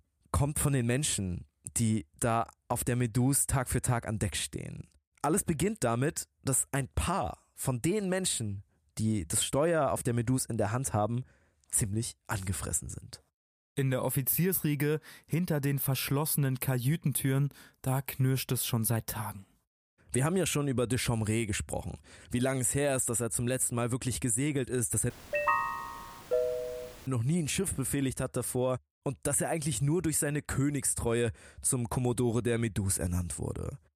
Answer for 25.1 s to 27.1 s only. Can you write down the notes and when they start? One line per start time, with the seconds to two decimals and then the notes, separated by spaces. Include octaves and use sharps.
25.33 D5 A#6 E7
25.47 A#5 C6 C#6 D#6 A#6 E7
26.31 B4 D#5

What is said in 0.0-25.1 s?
kommt von den Menschen, die da auf der Meduse Tag für Tag an Deck stehen. Alles beginnt damit, dass ein paar von den Menschen, die das Steuer auf der Meduse in der Hand haben, ziemlich angefressen sind. In der Offiziersriege hinter den verschlossenen Kajütentüren, da knirscht es schon seit Tagen. Wir haben ja schon über de Chomré gesprochen. Wie lange es her ist, dass er zum letzten Mal wirklich gesegelt ist, dass er